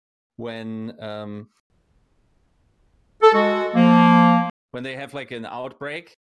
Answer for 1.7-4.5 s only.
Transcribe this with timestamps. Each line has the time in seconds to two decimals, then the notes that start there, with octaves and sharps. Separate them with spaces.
3.22 A4
3.34 G#3 F#4
3.75 F3 A#3